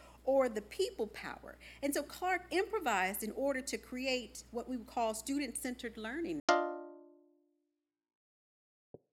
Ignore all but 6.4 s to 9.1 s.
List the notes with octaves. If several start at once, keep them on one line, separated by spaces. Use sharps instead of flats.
D4 F4 D#5 F5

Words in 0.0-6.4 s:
or the people power. And so Clark improvised in order to create what we would call student centered learning